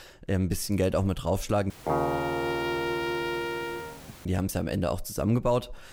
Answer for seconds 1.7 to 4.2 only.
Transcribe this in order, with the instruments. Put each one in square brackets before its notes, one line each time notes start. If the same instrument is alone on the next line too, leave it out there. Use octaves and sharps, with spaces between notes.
[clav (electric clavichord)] D#2 C#3 [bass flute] F4 [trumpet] A#4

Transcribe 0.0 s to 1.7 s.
äh, ein bisschen Geld auch mit draufschlagen.